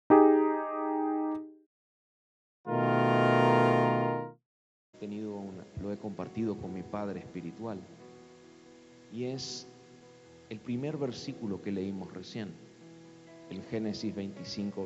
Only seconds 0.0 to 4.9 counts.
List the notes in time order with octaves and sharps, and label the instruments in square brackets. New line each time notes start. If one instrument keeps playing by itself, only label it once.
[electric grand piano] D#4 G4 G#4
[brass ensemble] B2 D#3 A3 F4 A#4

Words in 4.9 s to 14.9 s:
tenido lo he compartido con mi padre espiritual y es el primer versículo que leímos recién, el Génesis 25,